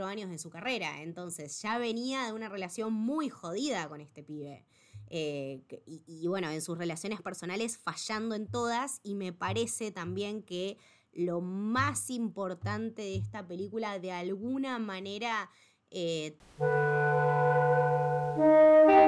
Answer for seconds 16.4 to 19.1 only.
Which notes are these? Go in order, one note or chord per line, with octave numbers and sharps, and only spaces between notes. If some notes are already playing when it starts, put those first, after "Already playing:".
D3 B4
D#4
G4